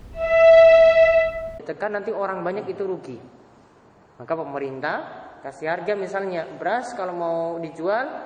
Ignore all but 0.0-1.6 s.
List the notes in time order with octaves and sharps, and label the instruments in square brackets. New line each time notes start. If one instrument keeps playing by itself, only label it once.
[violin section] E5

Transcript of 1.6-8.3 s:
ditekan nanti orang banyak itu rugi. Maka pemerintah kasih harga misalnya beras kalau mau dijual